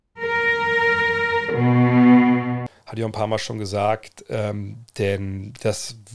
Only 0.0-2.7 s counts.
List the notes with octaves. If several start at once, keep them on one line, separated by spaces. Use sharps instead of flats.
A#4
B2